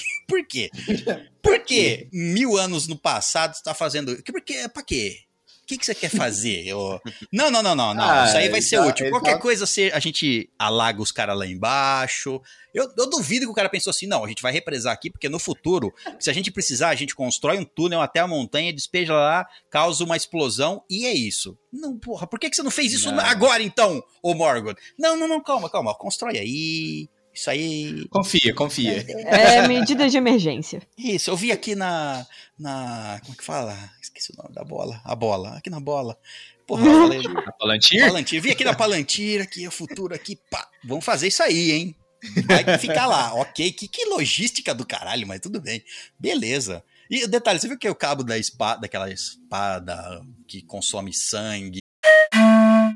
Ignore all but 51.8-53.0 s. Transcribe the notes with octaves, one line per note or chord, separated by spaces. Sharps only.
D#5
A3